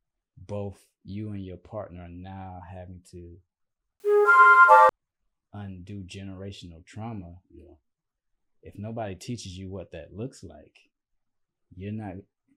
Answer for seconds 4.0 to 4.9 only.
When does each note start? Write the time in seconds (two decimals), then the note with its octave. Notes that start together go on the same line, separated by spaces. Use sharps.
4.05 G#4
4.26 C6 F6
4.69 C5 D#5 A5 D6